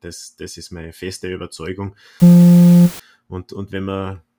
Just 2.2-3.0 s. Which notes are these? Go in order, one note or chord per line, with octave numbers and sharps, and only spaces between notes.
F3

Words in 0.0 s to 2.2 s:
Das, das ist meine feste Überzeugung.